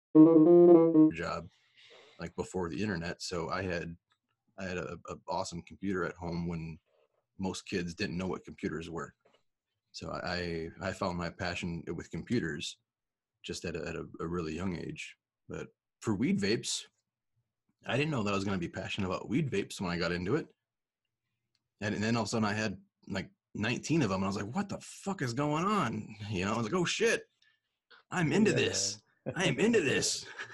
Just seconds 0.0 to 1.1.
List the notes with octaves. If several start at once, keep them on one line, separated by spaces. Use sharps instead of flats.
D#3
E3
D#3
F3
F3
E3
D#3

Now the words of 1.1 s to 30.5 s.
job, like before the internet. So I had I had a, a awesome computer at home when most kids didn't know what computers were. So I I found my passion with computers just at a, at a, a really young age. But for weed vapes, I didn't know that I was going to be passionate about weed vapes when I got into it. And, and then all of a sudden I had like 19 of them. And I was like, what the fuck is going on? You know, I was like, oh shit, I'm into Yeah. this. I am into this.